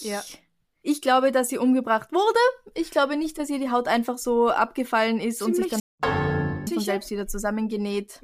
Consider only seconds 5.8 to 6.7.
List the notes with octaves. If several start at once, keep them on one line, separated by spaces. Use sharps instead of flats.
G1 F2 D3 F3 A#3 C4 A4 C#5